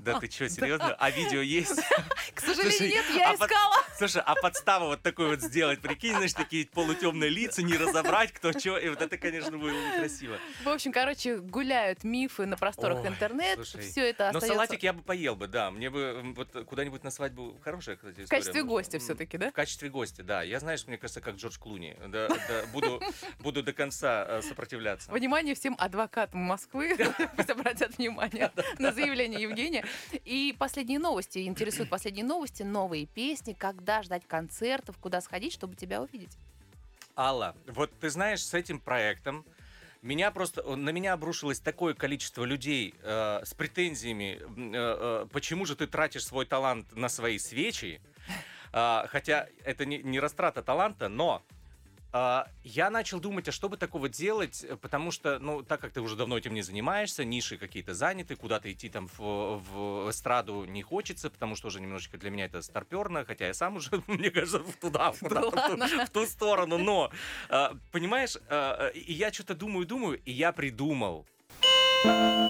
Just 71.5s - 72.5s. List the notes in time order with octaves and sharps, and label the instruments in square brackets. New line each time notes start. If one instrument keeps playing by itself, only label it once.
[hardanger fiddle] C5 [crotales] F#7
[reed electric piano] A3 E4 F5